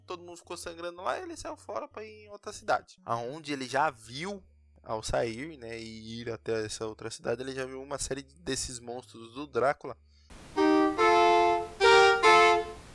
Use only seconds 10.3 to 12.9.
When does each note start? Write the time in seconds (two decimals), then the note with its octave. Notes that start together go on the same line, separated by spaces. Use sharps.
10.57 D#4 G4
10.98 F4 A4
11.81 G4 A#4
12.23 F4 A4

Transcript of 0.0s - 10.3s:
Todo mundo ficou sangrando lá. E ele saiu fora para ir em outra cidade. Aonde ele já viu ao sair, né, e ir até essa outra cidade, ele já viu uma série desses monstros do Drácula